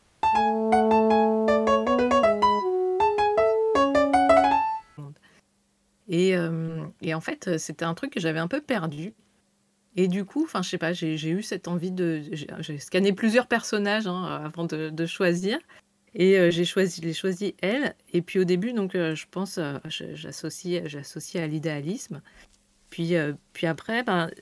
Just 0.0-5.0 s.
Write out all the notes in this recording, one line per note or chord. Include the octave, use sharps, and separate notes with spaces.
A5
A3 G#5
F#5
A5
G#5
D5
C#5
B3 C#5
B4
C#5
G#3 E5
B5
F#4
G#4 A5
G#5
A4 E5
C#4 C#5
D5
F#5
E5
F#5
G#5
A5